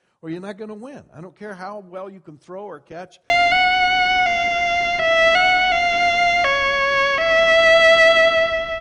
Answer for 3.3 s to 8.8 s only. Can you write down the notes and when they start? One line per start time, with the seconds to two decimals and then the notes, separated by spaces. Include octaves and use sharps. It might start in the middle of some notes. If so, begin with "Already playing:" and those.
Already playing: F5
3.52 F#5
4.26 F5
4.99 E5
5.35 F#5
5.71 F5
6.45 C#5
7.18 E5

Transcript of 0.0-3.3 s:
Or you're not going to win. I don't care how well you can throw or catch.